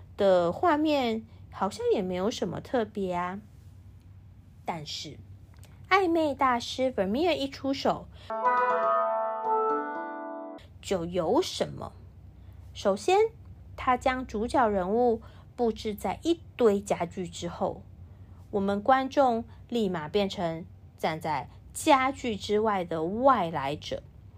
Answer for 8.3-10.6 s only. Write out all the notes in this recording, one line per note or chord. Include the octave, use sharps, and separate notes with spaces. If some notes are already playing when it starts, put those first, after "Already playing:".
Already playing: A3
B3 B4
B3
A3
A3
B3 A4
D4
E4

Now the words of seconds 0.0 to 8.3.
的画面好像也没有什么特别啊。但是 暧昧大师 Vermeer 一出手